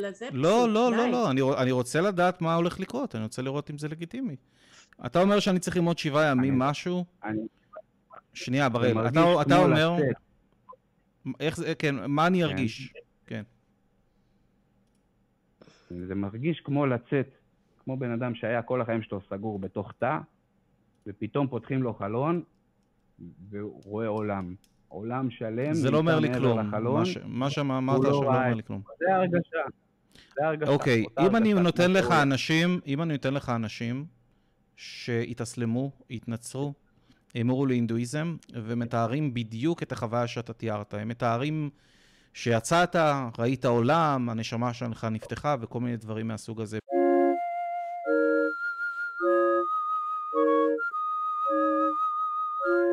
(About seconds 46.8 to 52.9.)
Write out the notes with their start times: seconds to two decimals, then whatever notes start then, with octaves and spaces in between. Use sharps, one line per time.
46.90 C#4 F4 C#5 F5
48.05 D#4 A#4 C#5 F6
49.19 F4 C#5 D#6
50.33 D#4 A#4 C#5 C#6
50.47 C#6
50.77 F6
50.91 D#6
51.47 D#4 C#5
52.62 F4 C#5 F6